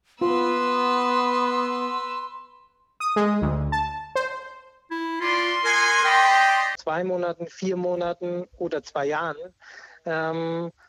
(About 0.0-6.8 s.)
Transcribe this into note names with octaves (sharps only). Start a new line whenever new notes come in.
B3 F4 B4 C6 E6
D#6
G#3
D2
A5
C5
E4
C#4 D4 F4 D5 C6
D#4 A#4 F#5 G#5
G4 D5 D#5 G5